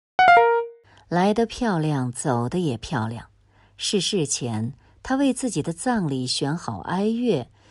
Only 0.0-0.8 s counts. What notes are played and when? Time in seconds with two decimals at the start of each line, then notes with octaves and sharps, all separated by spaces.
0.19 F#5
0.28 F5
0.37 A#4